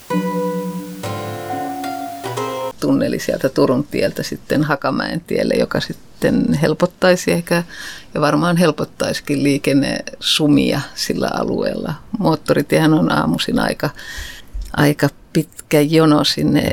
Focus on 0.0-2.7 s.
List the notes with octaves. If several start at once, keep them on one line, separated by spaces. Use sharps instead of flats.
F3 F#3 D4 B4
G#2 D3 C4 F4
C#4 F#5
F5
B2 G4 B4
C4 G#4 A#4 C5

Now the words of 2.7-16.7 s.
tunneli sieltä Turun tieltä sitten Hakamäen tielle, joka sitten helpottaisi ehkä ja varmaan helpottaisikin liikennesumia sillä alueella. Moottoritiehän on aamuisin aika, aika pitkä jono sinne